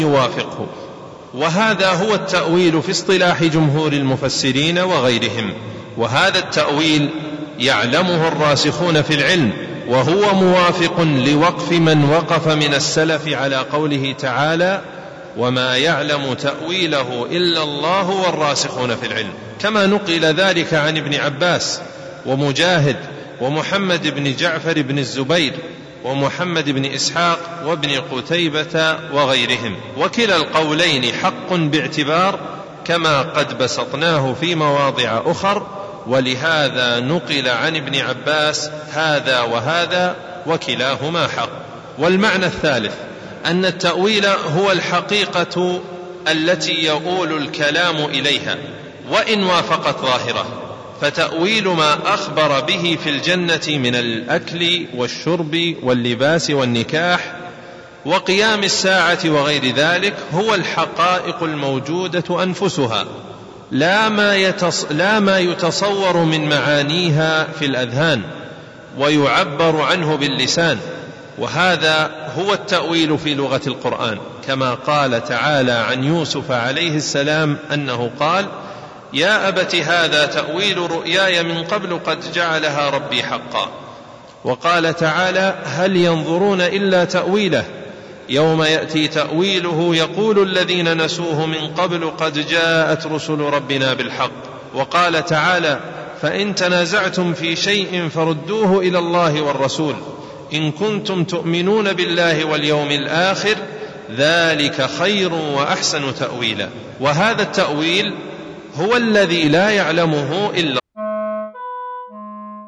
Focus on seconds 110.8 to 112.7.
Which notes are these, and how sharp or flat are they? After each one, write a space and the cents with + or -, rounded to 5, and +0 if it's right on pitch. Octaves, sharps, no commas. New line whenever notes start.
A3 -45
B4 +10
G#3 +20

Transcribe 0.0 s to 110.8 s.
يوافقه وهذا هو التأويل في اصطلاح جمهور المفسرين وغيرهم وهذا التأويل يعلمه الراسخون في العلم وهو موافق لوقف من وقف من السلف على قوله تعالى وما يعلم تأويله إلا الله والراسخون في العلم. كما نقل ذلك عن ابن عباس ومجاهد ومحمد بن جعفر بن الزبير ومحمد بن إسحاق وابن قتيبة وغيرهم. وكلا القولين حق باعتبار كما قد بسطناه في مواضع أخر ولهذا نقل عن ابن عباس هذا وهذا وكلاهما حق. والمعنى الثالث أن التأويل هو الحقيقة التي يؤول الكلام إليها وإن وافقت ظاهره. فتأويل ما أخبر به في الجنة من الأكل والشرب واللباس والنكاح وقيام الساعة وغير ذلك هو الحقائق الموجودة أنفسها لا ما, يتص لا ما يتصور من معانيها في الأذهان ويعبر عنه باللسان. وهذا هو التأويل في لغة القرآن كما قال تعالى عن يوسف عليه السلام أنه قال يا أبت هذا تأويل رؤياي من قبل قد جعلها ربي حقا. وقال تعالى هل ينظرون إلا تأويله؟ يوم يأتي تأويله يقول الذين نسوه من قبل قد جاءت رسل ربنا بالحق. وقال تعالى فإن تنازعتم في شيء فردوه إلى الله والرسول. إن كنتم تؤمنون بالله واليوم الآخر ذلك خير وأحسن تأويلا. وهذا التأويل هو الذي لا يعلمه إلا